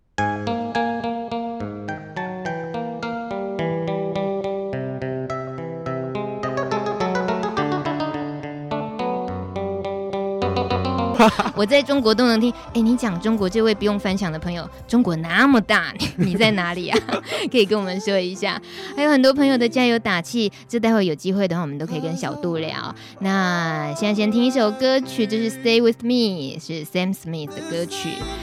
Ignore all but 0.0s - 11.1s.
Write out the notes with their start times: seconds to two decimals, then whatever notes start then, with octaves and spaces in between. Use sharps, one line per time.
0.18 G#2 G#5
0.47 A#3
0.75 A#3 G#5
1.04 A#3
1.32 A#3
1.60 G#2
1.88 D#3 G5
2.17 F#3 A5
2.45 E3 G5
2.74 A#3
3.03 A#3 F5
3.31 G3
3.59 E3
3.88 G3
4.16 G3
4.44 G3
4.73 C3
5.02 C3
5.30 C3 E5
5.58 E3
5.86 C3 E5
6.15 G#3
6.43 C3 D#5
6.57 C#5
6.71 G#3 A4
6.86 G#4
7.00 F#3 A4
7.15 B4
7.28 A3 A#4
7.43 G#4
7.57 D3 G4
7.72 F#4
7.85 D3 E4
8.00 D#4
8.14 D3
8.43 D3
8.71 A3 D4
8.99 F#3 B3
9.28 F#2
9.56 G3
9.85 G3
10.13 G3
10.42 F#2 B3
10.56 B3
10.70 F#2 B3
10.85 C4
10.98 A#3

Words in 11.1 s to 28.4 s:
我在中国都能听。哎、欸，你讲中国这位不用翻墙的朋友，中国那么大，你，你在哪里啊？可以跟我们说一下。还有很多朋友的加油打气，这待会有机会的话，我们都。可以跟小杜聊。那现在先听一首歌曲，就是《Stay with Me》，是 Sam Smith 的歌曲。